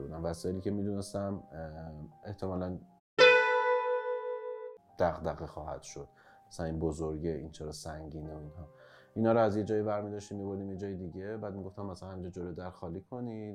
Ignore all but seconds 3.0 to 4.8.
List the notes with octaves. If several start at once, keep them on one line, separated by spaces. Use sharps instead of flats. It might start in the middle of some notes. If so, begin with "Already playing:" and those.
A4 B4